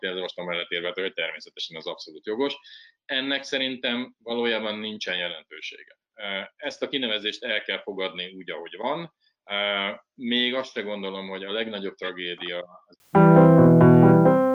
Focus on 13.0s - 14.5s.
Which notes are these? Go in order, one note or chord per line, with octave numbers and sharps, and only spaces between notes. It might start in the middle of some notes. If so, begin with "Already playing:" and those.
E3 G3
C4
B2
B2
G3
C4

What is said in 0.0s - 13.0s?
kérdezni, most amellett érvelt, hogy természetesen az abszolút jogos. Ennek szerintem valójában nincsen jelentősége. Ezt a kinevezést el kell fogadni úgy, ahogy van. Még azt se gondolom, hogy a legnagyobb tragédia